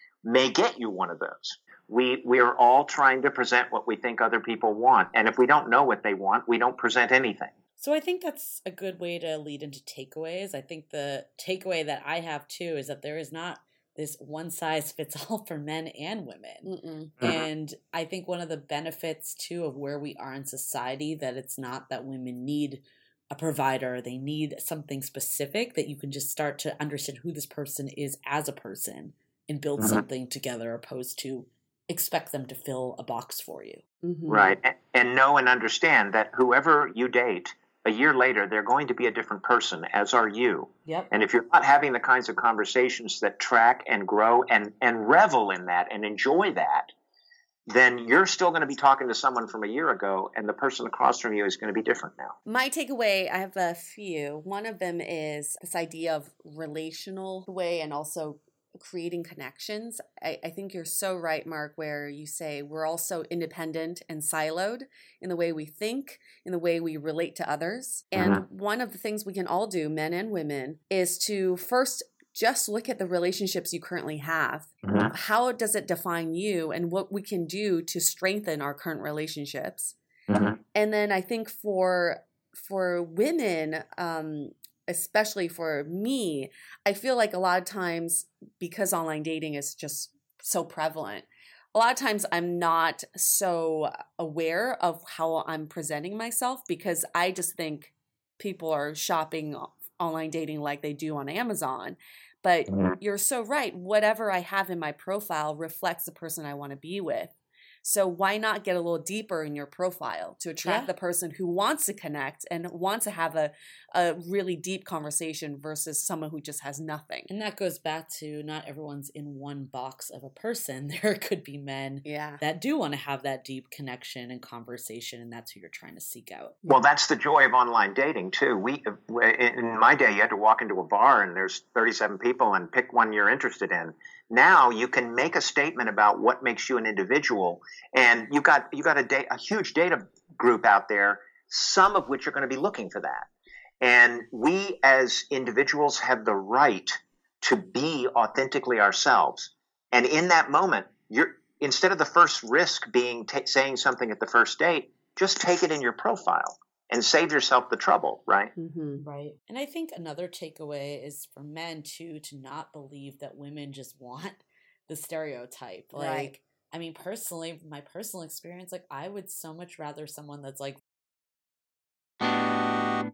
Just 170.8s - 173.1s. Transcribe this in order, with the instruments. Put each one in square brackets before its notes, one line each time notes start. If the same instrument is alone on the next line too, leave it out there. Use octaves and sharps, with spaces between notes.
[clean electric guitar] A2 B3 D4 [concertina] F#4 G4 D#5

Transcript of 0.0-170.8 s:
may get you one of those. We we are all trying to present what we think other people want, and if we don't know what they want, we don't present anything. So I think that's a good way to lead into takeaways. I think the takeaway that I have too is that there is not this one size fits all for men and women. Mm-mm. Mhm. And I think one of the benefits too of where we are in society that it's not that women need a provider, they need something specific that you can just start to understand who this person is as a person and build Mhm. something together opposed to expect them to fill a box for you. Mhm. Right. A- And know and understand that whoever you date, a year later, they're going to be a different person, as are you. Yep. And if you're not having the kinds of conversations that track and grow and, and revel in that and enjoy that, then you're still going to be talking to someone from a year ago, and the person across from you is going to be different now. My takeaway, I have a few. One of them is this idea of relational way and also creating connections. I, I think you're so right, Mark, where you say we're also independent and siloed in the way we think, in the way we relate to others. And one of the things we can all do, men and women, is to first just look at the relationships you currently have. Mhm. How does it define you and what we can do to strengthen our current relationships? Mhm. and then I think for for women, um, especially for me, I feel like a lot of times because online dating is just so prevalent, a lot of times I'm not so aware of how I'm presenting myself because I just think people are shopping online dating like they do on Amazon. But Mhm. you're so right. Whatever I have in my profile reflects the person I want to be with. So why not get a little deeper in your profile to attract Yeah. the person who wants to connect and wants to have a, a really deep conversation versus someone who just has nothing. And that goes back to not everyone's in one box of a person. There could be men Yeah. that do want to have that deep connection and conversation, and that's who you're trying to seek out. Well, that's the joy of online dating too. We in my day, you had to walk into a bar and there's 37 people and pick one you're interested in. Now you can make a statement about what makes you an individual, and you've got you got a, da- a huge data group out there, some of which are going to be looking for that. And we as individuals have the right to be authentically ourselves. And in that moment, you're instead of the first risk being ta saying something at the first date, just take it in your profile and save yourself the trouble, right? Mm-hmm. Right. And I think another takeaway is for men too to not believe that women just want the stereotype. Like, Right. I mean, personally, my personal experience, like, I would so much rather someone that's like